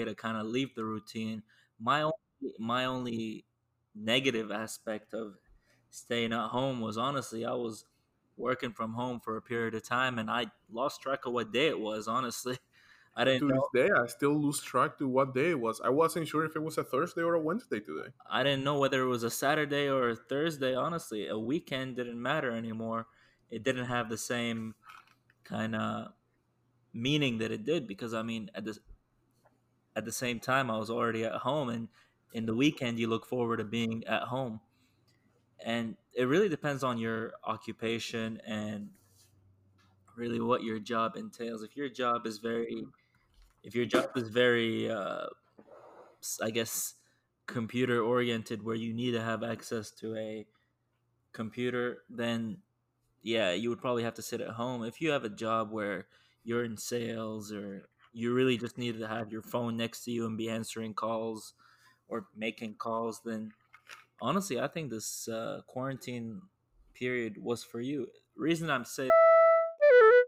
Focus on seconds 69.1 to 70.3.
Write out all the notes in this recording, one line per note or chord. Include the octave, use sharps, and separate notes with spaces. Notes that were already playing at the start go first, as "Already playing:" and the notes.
Already playing: E5
D5
B4
A4
B4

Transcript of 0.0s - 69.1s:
to kind of leave the routine. My only, my only negative aspect of staying at home was honestly I was working from home for a period of time, and I lost track of what day it was. Honestly, I didn't to this day i still lose track to what day it was i wasn't sure if it was a thursday or a wednesday today I didn't know whether it was a Saturday or a Thursday. Honestly, a weekend didn't matter anymore. It didn't have the same kind of meaning that it did because I mean, at the at the same time, I was already at home, and in the weekend, you look forward to being at home. And it really depends on your occupation and really what your job entails. If your job is very, if your job is very, uh, I guess, computer oriented, where you need to have access to a computer, then yeah, you would probably have to sit at home. If you have a job where you're in sales or you really just need to have your phone next to you and be answering calls or making calls, then honestly, I think this uh, quarantine period was for you. Reason I'm say